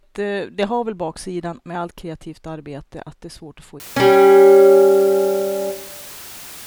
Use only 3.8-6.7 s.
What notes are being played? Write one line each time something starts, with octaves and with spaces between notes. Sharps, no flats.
G3 C#4